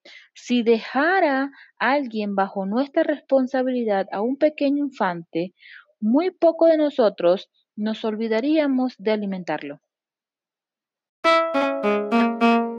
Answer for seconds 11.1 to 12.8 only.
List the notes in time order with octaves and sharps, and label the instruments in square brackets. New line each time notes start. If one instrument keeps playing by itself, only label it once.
[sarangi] E4
C#4
G#3
A#3
A#3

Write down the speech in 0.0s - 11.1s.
Si dejara alguien bajo nuestra responsabilidad a un pequeño infante, muy poco de nosotros nos olvidaríamos de alimentarlo